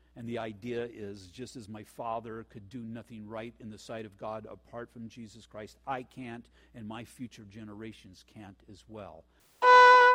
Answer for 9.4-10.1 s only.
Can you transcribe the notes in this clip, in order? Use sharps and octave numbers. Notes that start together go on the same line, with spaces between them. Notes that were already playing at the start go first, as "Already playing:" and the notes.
B4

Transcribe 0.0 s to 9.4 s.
And the idea is just as my father could do nothing right in the sight of God apart from Jesus Christ, I can't, and my future generations can't as well.